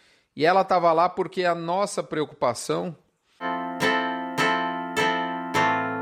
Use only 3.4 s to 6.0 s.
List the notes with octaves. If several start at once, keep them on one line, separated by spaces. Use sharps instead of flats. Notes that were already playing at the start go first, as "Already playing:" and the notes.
Already playing: F3 C4 E4 A4
F3 C4 E4 A4
F3 C4 E4 A4
F3 C4 E4 A4
A2 E3 A3 C4 F4